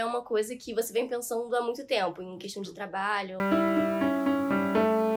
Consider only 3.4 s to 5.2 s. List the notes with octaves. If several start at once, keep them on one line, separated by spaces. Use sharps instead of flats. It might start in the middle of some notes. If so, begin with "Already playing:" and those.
Already playing: G3
E4
E4
C#4
C#4
G3
A3